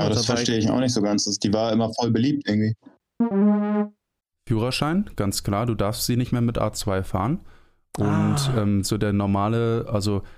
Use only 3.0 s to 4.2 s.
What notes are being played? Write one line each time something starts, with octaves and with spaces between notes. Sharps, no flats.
A#3
G3
G#3